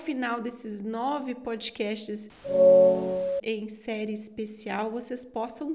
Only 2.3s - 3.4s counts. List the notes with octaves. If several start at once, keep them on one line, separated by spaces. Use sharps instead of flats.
C#3 F#3 A3 C#5
C#5